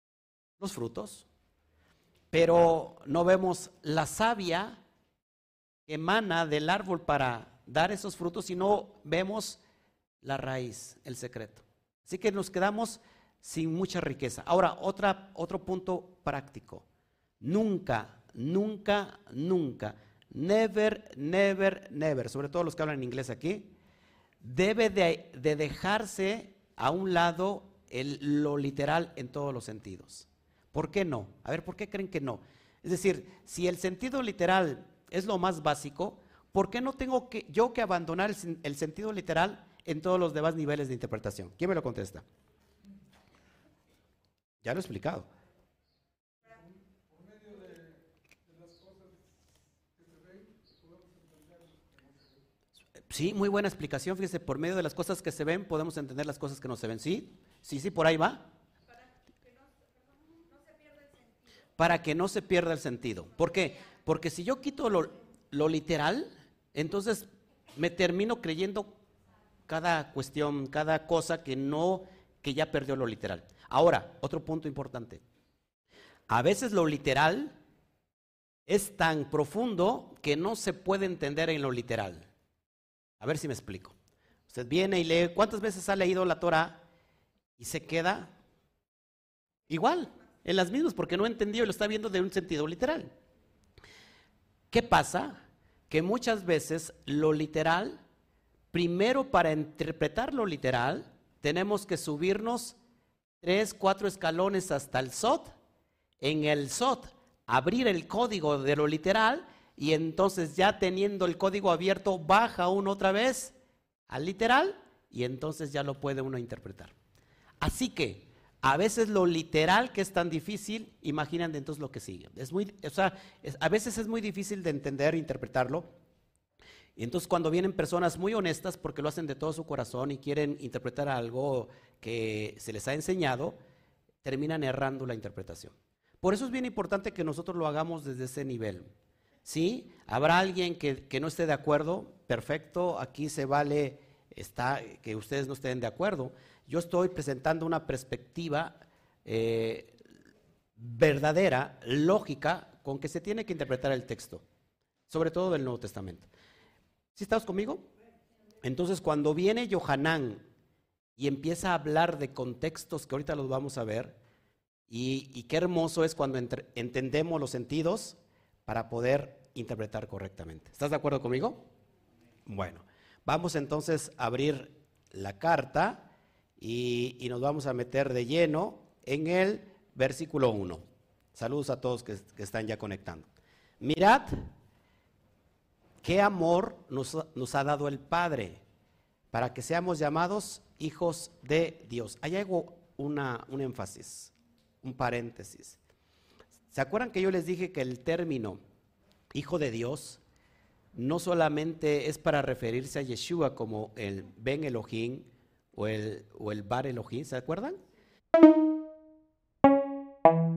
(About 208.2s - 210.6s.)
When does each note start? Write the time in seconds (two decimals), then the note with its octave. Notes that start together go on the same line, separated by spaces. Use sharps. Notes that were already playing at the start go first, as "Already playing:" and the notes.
208.34 E4
208.43 D#4
209.64 C#4
210.25 E3